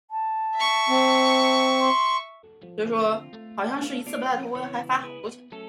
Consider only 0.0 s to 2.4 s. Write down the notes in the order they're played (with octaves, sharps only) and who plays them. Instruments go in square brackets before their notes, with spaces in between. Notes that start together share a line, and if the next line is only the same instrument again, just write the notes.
[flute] A5
[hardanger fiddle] E5 C#6
[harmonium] C4
[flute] C6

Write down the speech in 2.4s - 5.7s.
所以说好像是一次不戴头盔还罚好多钱，